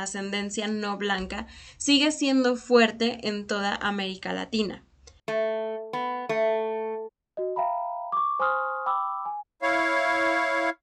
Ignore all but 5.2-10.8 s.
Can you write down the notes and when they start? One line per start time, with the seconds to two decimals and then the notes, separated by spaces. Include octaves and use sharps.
5.28 A3
5.93 B3
6.29 A3
7.37 F#4 D#5
7.56 E5 F5 G5 A#5 B5
8.12 C#6 D6
8.39 C5 G#5 C6 C#6 D#6 F6
8.86 G5 B5 D6 E6
9.25 G#5
9.62 E4 C#5 F5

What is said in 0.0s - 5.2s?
ascendencia no blanca, sigue siendo fuerte en toda América Latina.